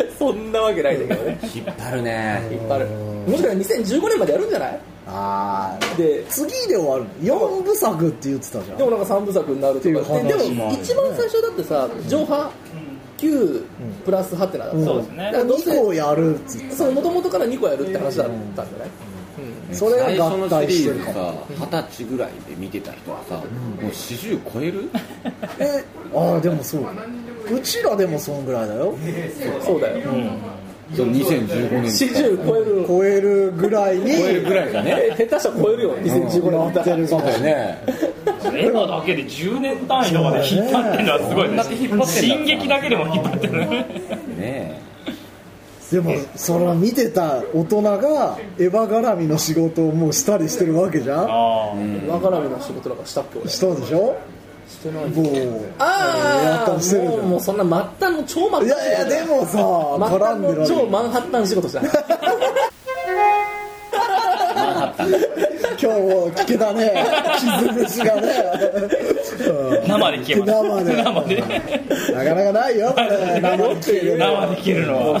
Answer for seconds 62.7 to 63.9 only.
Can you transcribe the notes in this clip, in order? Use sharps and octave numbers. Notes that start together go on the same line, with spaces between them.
C5
F5
F#4
G#4